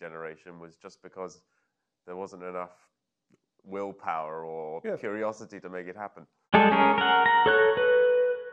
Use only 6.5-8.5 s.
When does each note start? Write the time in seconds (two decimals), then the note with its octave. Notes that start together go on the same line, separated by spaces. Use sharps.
6.54 G3 G#3 G#4 A4
6.72 C#4 G#4 A#4
6.98 A#4 F#5
7.26 A#5
7.46 A4 C#5 F#6
7.77 B4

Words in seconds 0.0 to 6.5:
generation was just because there wasn't enough willpower or yes. curiosity to make it happen.